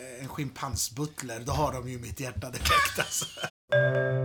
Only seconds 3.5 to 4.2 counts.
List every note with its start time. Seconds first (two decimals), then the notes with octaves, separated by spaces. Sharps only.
3.72 C3 D5
3.95 D5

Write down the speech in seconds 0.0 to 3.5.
en schimpansbutler, då har de ju mitt hjärta direkt alltså.